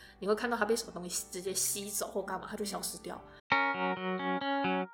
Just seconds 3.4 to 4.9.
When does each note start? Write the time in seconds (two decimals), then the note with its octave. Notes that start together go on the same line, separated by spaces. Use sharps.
3.52 C#4 A#4
3.74 F#3
3.97 F#3
4.19 C#4
4.41 C#4
4.64 F#3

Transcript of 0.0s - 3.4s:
你会看到他被什么东西直接吸走或干嘛，他就消失掉，